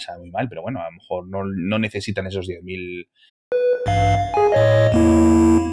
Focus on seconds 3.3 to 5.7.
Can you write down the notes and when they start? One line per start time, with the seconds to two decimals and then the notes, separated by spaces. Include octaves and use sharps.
3.52 B4
3.86 A1 G2 F5
4.34 G#4 G#5
4.52 A2 C#5 D#5
4.92 E2 A#3 E4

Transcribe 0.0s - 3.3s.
sabe muy mal, pero bueno, a lo mejor no, no necesitan esos 10.000